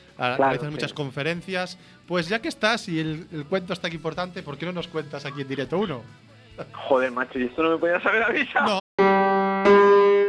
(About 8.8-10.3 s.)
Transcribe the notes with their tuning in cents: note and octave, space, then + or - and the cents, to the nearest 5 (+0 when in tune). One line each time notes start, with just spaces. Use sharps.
G3 -15
G3 +45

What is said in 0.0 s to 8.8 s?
Claro, sí. muchas conferencias. Pues ya que estás y el, el cuento está aquí importante, ¿por qué no nos cuentas aquí en directo uno? Joder, macho, y esto no me podías haber avisado.